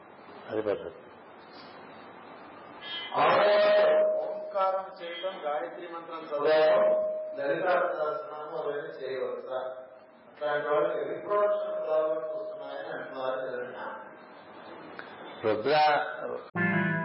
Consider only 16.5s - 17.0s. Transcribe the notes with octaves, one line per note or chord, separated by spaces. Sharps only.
A2 F3 G3 F4
E3 E4